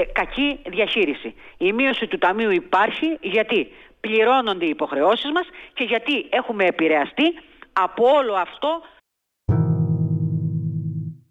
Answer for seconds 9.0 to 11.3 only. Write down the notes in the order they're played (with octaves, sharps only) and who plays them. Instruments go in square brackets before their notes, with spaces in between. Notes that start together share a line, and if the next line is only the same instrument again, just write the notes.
[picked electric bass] G#2 B2 D#3 E3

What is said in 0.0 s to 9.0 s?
κακή διαχείριση. Η μείωση του ταμείου υπάρχει γιατί πληρώνονται οι υποχρεώσεις μας και γιατί έχουμε επηρεαστεί από όλο αυτό